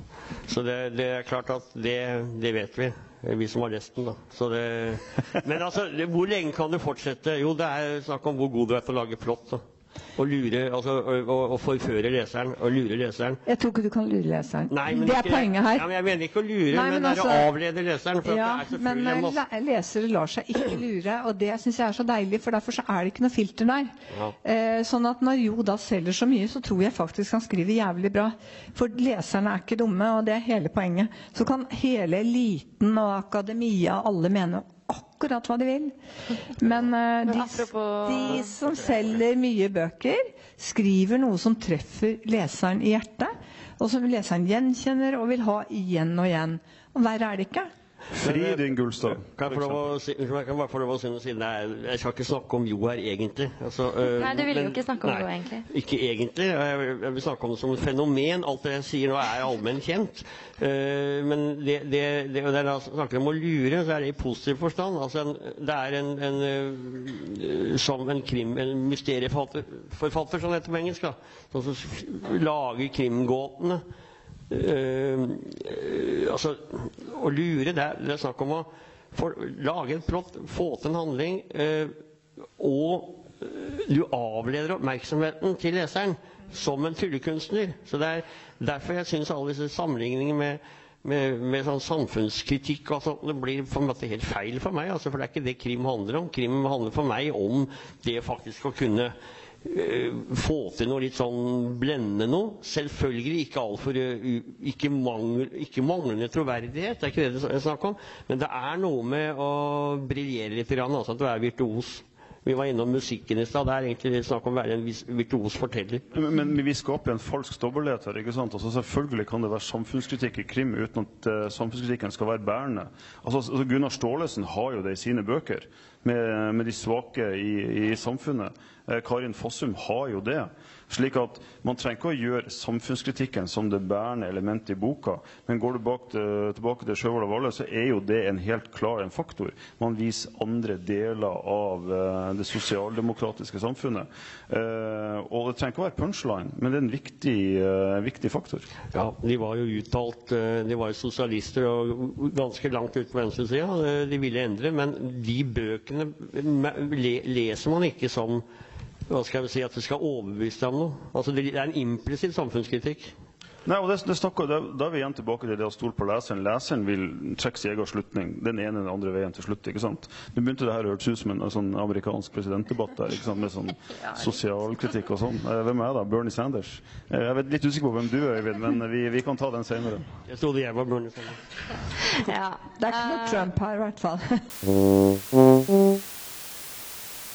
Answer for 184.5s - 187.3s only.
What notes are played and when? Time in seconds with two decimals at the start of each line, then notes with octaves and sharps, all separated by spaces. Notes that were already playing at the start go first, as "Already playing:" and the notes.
184.64 G2
185.33 C3
185.68 G3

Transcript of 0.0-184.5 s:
Så det, det er klart at det, det vet vi, vi som har lest den. da. Det, men altså, hvor lenge kan du fortsette? Jo, det er snakk om hvor god du er på å lage plott. da. Og lure, altså, og, og, forføre leseren, og lure leseren. Jeg tror ikke du kan lure leseren. Nei, men det er ikke- poenget her. Ja, men jeg mener ikke å lure, Nei, men, men altså- å avlede leseren. For Ja, at det er men le- lesere lar seg ikke lure, og det syns jeg er så deilig, for derfor så er det ikke noe filter der. Ja. Eh, sånn at når Jo da selger så mye, så tror jeg faktisk han skriver jævlig bra. For leserne er ikke dumme, og det er hele poenget. Så kan hele eliten og akademia, alle mene akkurat hva de vil. Men uh, de, de som selger mye bøker, skriver noe som treffer leseren i hjertet, og som leseren gjenkjenner og vil ha igjen og igjen. Og verre er det ikke. Fri din Gullstad. Kan jeg, få lov å si, unnskyld meg, kan jeg bare få lov å si noe siden jeg, jeg skal ikke snakke om Jo her egentlig. Altså, øh, Nei, du ville jo ikke snakke om nei, Jo, egentlig. Ikke egentlig. Jeg, vil- jeg vil snakke om det som et fenomen. Alt det jeg sier nå er allment kjent. Uh, men det, det, det, det er da snakker om å lure, så er det i positiv forstand. Altså en, det er en, en uh, som en krim, en mysterieforfatter, forfatter, som det heter på engelsk, da, som lager krimgåtene. Eh, eh, altså, å lure, det det er snakk om å for, lage en plott, få til en handling, eh, og du avleder oppmerksomheten til leseren som en tryllekunstner. Så det er derfor jeg syns alle disse sammenligningene med, med, med sånn samfunnskritikk sånt, det blir på en måte helt feil for meg. Altså, for det er ikke det krim handler om. Krim handler for meg om det faktisk å kunne få til noe litt sånn blendende noe. Selvfølgelig ikke altfor uh, ikke, mangel, ikke manglende troverdighet, det er ikke det det er snakk om. Men det er noe med å briljere litt, altså at du er virtuos. Vi var innom musikken i stad. Det er egentlig snakk om å være en virtuos forteller. Men, men vi skaper en falsk dobbelthet ikke sant? Altså, selvfølgelig kan det være samfunnskritikk i krim uten at uh, samfunnskritikken skal være bærende. Altså, altså, Gunnar Staalesen har jo det i sine bøker, med, med de svake i, i samfunnet. Uh, Karin Fossum har jo det. Slik at Man trenger ikke å gjøre samfunnskritikken som det bærende elementet i boka. Men går du til, tilbake til Sjøvold og Valle, så er jo det en helt klar en faktor. Man viser andre deler av eh, det sosialdemokratiske samfunnet. Eh, og det trenger ikke å være punchline, men det er en viktig, eh, viktig faktor. Ja, de var jo uttalt eh, De var jo sosialister og ganske langt ut på venstresida. eh, De ville endre, men de bøkene leser man ikke som hva skal jeg si, at det skal overbevise deg om noe. Altså, Det er en implisitt samfunnskritikk. Nei, og det, det snakker, da, da er vi igjen tilbake til det å stole på leseren. Leseren vil trekke sin egen slutning. Den ene eller den andre veien til slutt. ikke sant? Nå begynte det her å høres ut som en, en sånn amerikansk presidentdebatt der, ikke sant? med sånn sosialkritikk og sånn. Eh, Hvem er jeg da? Bernie Sanders? Eh, Jeg er litt usikker på hvem du er, Øyvind, men vi, vi kan ta den senere. Jeg trodde jeg var Bernie Sanders. Ja. Det er ikke noe uh, Trump her, i hvert fall.